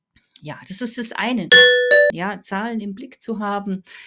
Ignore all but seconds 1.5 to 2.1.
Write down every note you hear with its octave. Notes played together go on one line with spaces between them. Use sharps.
B4 A6
D5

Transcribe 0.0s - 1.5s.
Ja, das ist das eine.